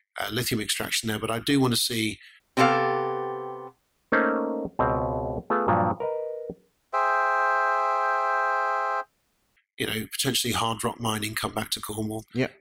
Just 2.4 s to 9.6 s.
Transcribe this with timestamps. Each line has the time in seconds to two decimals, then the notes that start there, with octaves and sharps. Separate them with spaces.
2.57 C3 B3 E4 G4 A4 F5
4.12 A3 A#3 C#4 D#4 C5
4.79 C#2 B2 C4
5.50 A3 B3 F4 G#4 B4
5.68 G2 A#2 F3 F#3
6.00 A#4 B4 D#5
6.93 G#4 C5 E5 G5